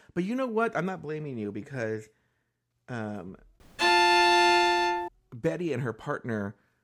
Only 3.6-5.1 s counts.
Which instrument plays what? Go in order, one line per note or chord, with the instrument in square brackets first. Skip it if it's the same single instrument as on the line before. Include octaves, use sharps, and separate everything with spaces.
[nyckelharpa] F4 A5